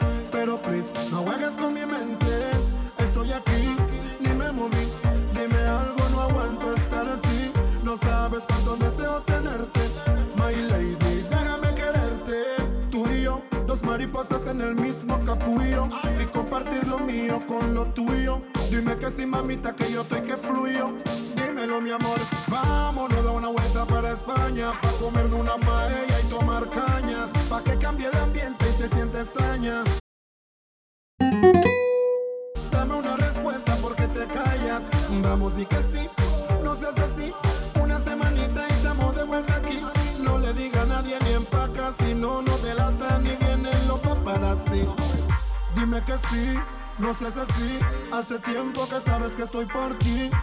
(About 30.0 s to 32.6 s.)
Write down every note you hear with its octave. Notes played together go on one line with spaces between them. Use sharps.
C4
G#3
F#4
F4
B4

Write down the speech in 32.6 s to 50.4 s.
Dame una respuesta porque te callas. Vamos y que sí, no seas así. Una semanita y estamos de vuelta aquí. No le diga a nadie ni empaca. Si no, no delata ni vienen los paparazzi. Dime que sí, no seas así. Hace tiempo que sabes que estoy por ti.